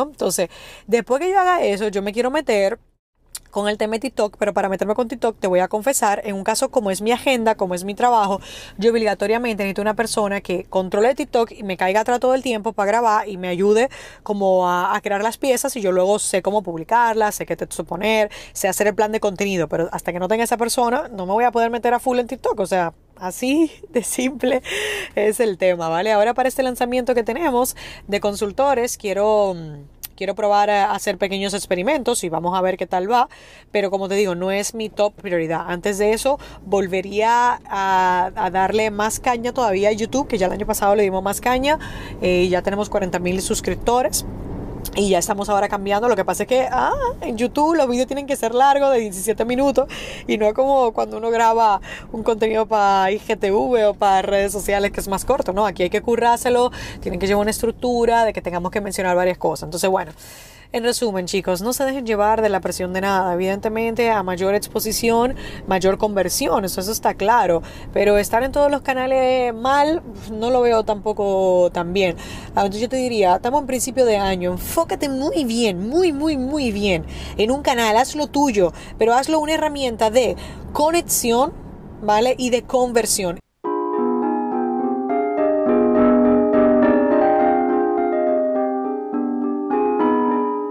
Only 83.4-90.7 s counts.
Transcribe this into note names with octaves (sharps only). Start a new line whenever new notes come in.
D4 F4 G#4 B5
B3 F4 G#4
B3 D#4 G#4 G#5
B3 F4 G#4 G5
C4 G4
D4 G#4 F5
D4 G4 D#5
B3 F4 G#4
B3 D4 G#4 D#5
D4 G#4
B3 D4 G4 D#5
C4 D#4 G#4 D5
D4 F4 G#4 D#5
G5
C4 F4 G#4 F5
D4 F4 G#4 G5
C4 F4 G#4 F5
D#5
C4 G4 D#5
C4 G4 G5
D4 G#4
B3 D4 G4
D4 G4
C4 F4 G#4 G#5
B3 D#4 G#4 B5
D4 G#4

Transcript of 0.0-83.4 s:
Entonces, después que yo haga eso, yo me quiero meter con el tema de TikTok, pero para meterme con TikTok te voy a confesar, en un caso como es mi agenda, como es mi trabajo, yo obligatoriamente necesito una persona que controle TikTok y me caiga atrás todo el tiempo para grabar y me ayude como a, crear las piezas y yo luego sé cómo publicarlas, sé qué te poner, sé hacer el plan de contenido, pero hasta que no tenga esa persona no me voy a poder meter a full en TikTok, o sea, Así de simple es el tema, ¿vale? Ahora para este lanzamiento que tenemos de consultores, quiero mm, quiero probar a hacer pequeños experimentos y vamos a ver qué tal va, pero como te digo, no es mi top prioridad. Antes de eso, volvería a, darle más caña todavía a YouTube, que ya el año pasado le dimos más caña, eh, ya tenemos 40 mil suscriptores. Y ya estamos ahora cambiando. Lo que pasa es que ah, en YouTube los vídeos tienen que ser largos, de 17 minutos, y no como cuando uno graba un contenido para IGTV o para redes sociales que es más corto, ¿no? Aquí hay que currárselo, tienen que llevar una estructura de que tengamos que mencionar varias cosas. Entonces, bueno. En resumen, chicos, no se dejen llevar de la presión de nada. Evidentemente, a mayor exposición, mayor conversión, eso, está claro. Pero estar en todos los canales mal, no lo veo tampoco tan bien. Ah, entonces yo te diría, estamos en principio de año, enfócate muy bien, muy, muy, muy bien en un canal, hazlo tuyo, pero hazlo una herramienta de conexión ¿vale? Y de conversión.